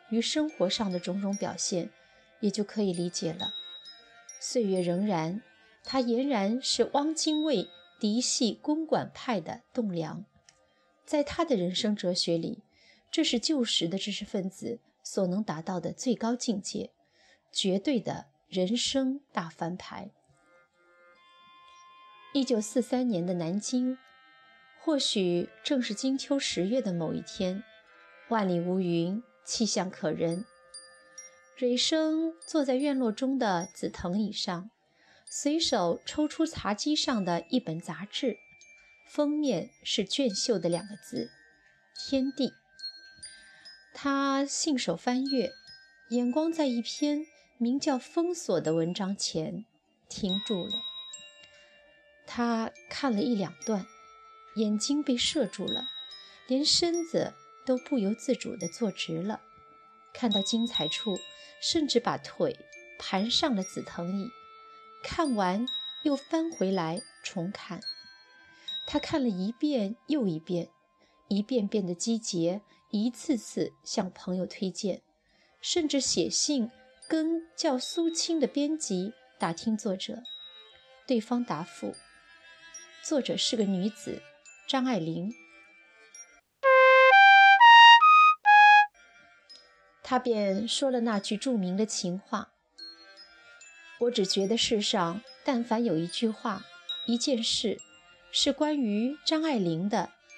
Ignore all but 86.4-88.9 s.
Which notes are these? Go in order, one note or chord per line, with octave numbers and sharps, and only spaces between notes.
C5
G5
A#5
D#6
G#5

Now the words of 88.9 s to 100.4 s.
他便说了那句著名的情话：“我只觉得世上但凡有一句话、一件事是关于张爱玲的，